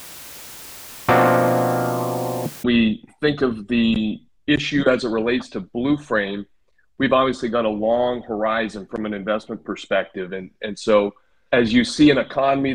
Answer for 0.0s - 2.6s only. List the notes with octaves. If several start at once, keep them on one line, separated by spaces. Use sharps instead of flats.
B2 F3 A#3 C4 D4 F#4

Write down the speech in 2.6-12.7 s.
we think of the issue as it relates to Blue Frame, we've obviously got a long horizon from an investment perspective. And, and so as you see an economy